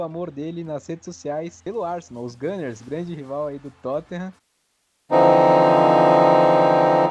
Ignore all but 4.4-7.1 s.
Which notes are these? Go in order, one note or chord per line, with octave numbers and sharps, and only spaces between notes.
D3 E3 F3 C4 D#4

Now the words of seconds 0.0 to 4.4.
o amor dele nas redes sociais pelo Arsenal, os Gunners, grande rival aí do Tottenham.